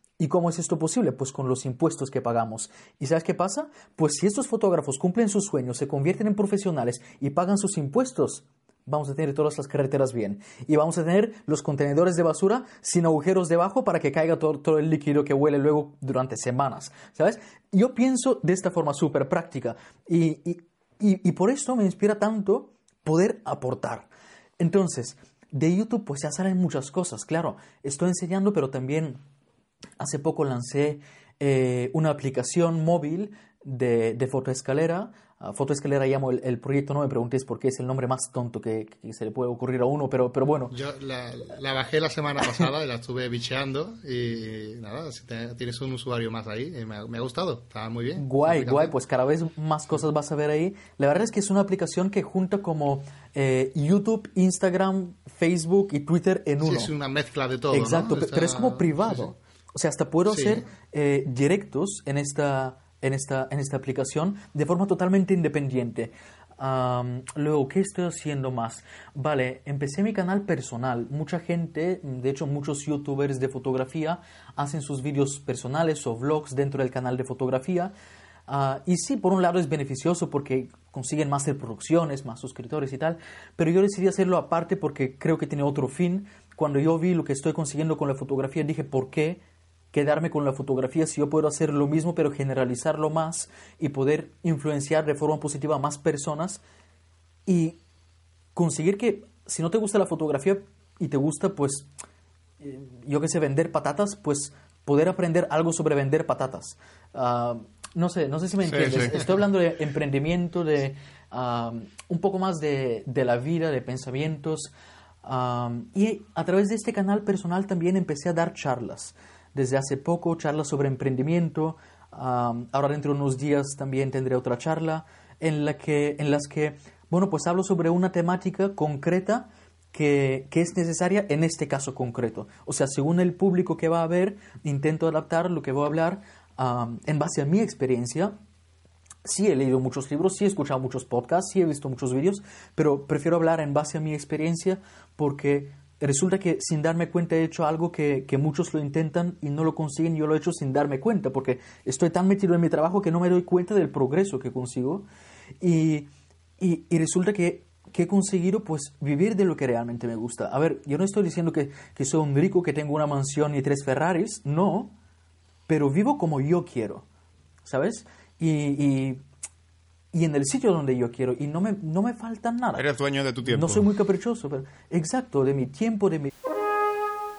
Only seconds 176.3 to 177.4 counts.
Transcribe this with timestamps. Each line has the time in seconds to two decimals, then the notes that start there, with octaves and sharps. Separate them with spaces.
176.42 C5
176.48 D#4
176.54 G#4